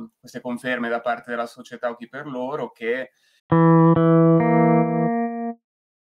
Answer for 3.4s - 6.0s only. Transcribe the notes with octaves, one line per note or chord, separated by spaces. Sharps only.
E3
E3
A#3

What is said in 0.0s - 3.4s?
queste conferme da parte della società o chi per loro, che